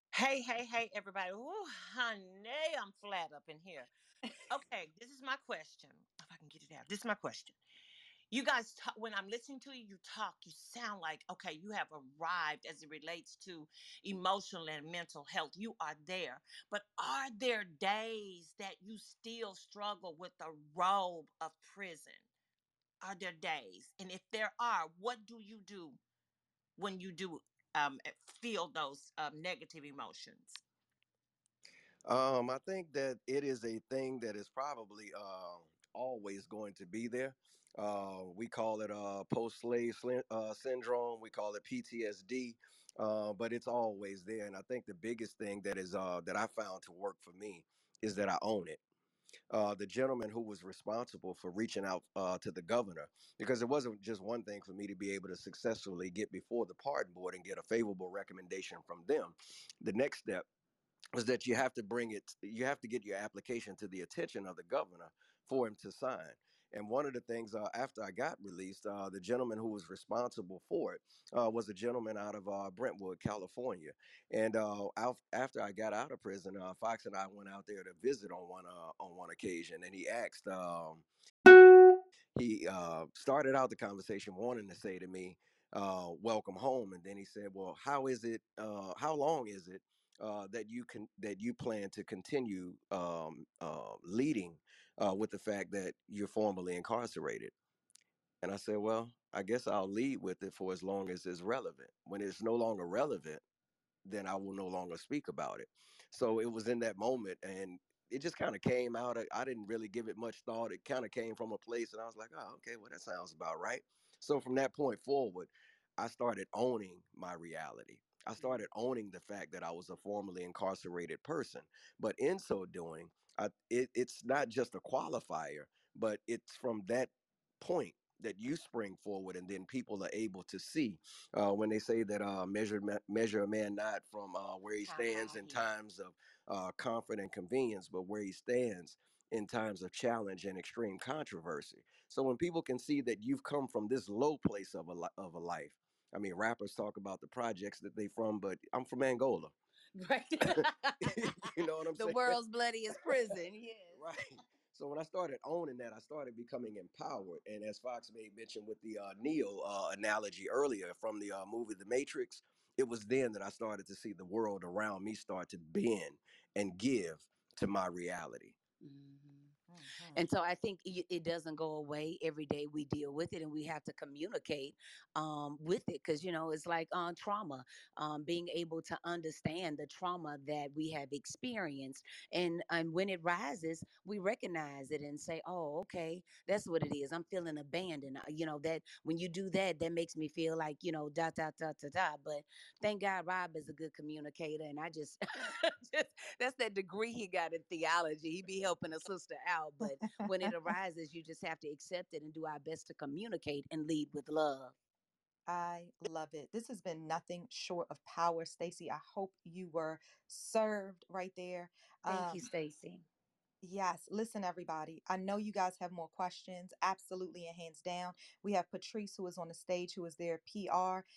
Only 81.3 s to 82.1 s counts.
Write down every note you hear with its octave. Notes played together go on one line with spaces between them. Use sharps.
F#4